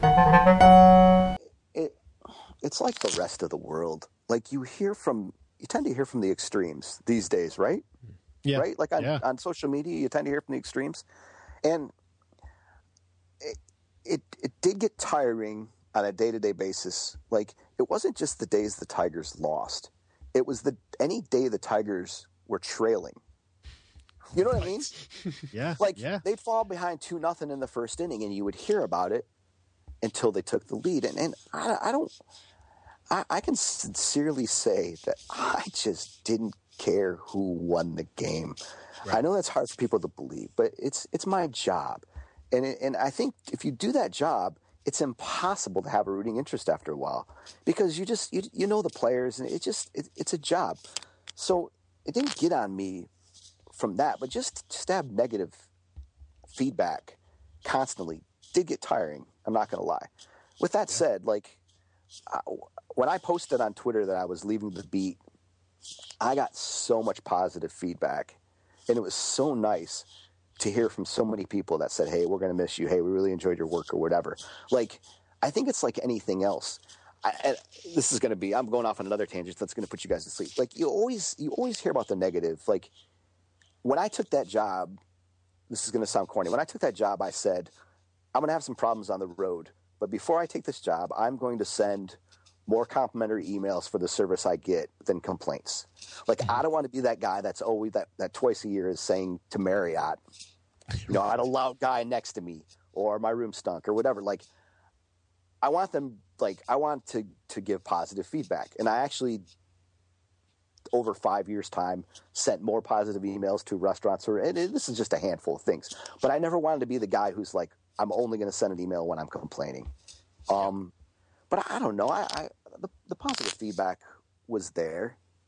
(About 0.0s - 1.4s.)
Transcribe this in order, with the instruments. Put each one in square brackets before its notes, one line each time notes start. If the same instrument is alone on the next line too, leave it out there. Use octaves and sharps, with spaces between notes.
[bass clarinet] D#3 [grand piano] F#5
[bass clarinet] F3
D#3
F3
F#3
[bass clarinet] F#3 [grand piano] F#5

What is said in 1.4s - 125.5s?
it, it's like the rest of the world. Like you hear from, you tend to hear from the extremes these days, right? Yeah. Right? Like on, Yeah. on social media, you tend to hear from the extremes, and it, it it did get tiring on a day to day basis. Like it wasn't just the days the Tigers lost; it was the any day the Tigers were trailing. You know what I mean? Yeah. Like yeah. they'd fall behind two nothing in the first inning, and you would hear about it until they took the lead. And and I, I don't. I, I can sincerely say that I just didn't care who won the game. I know that's hard for people to believe, but it's it's my job, and it, and I think if you do that job, it's impossible to have a rooting interest after a while because you just you, you know the players and it just it, it's a job. So it didn't get on me from that, but just just to have negative feedback constantly did get tiring. I'm not going to lie. With that said, like I, when I posted on Twitter that I was leaving the beat, I got so much positive feedback, and it was so nice to hear from so many people that said, "Hey, we're going to miss you. Hey, we really enjoyed your work or whatever." Like, I think it's like anything else. I, this is going to be. I'm going off on another tangent that's going to put you guys to sleep. Like you always, you always hear about the negative. Like when I took that job, this is going to sound corny. When I took that job, I said, "I'm going to have some problems on the road, but before I take this job, I'm going to send." More complimentary emails for the service I get than complaints. Like I don't want to be that guy that's always that, that twice a year is saying to Marriott, you know, I had a loud guy next to me or my room stunk or whatever. Like I want them like I want to to give positive feedback. And I actually over five years time sent more positive emails to restaurants or and it- this is just a handful of things. But I never wanted to be the guy who's like, I'm only gonna send an email when I'm complaining. Um but I, I don't know. I, I the, the positive feedback was there.